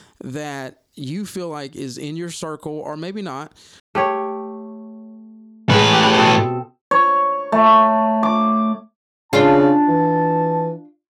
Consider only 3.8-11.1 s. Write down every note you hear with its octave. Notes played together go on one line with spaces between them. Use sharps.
A3 G4 C#5
A2 G#3 C#4 B4
G4
B2 C4 A4
C#5
A3
D6
C#3 D4 F4 A5
E3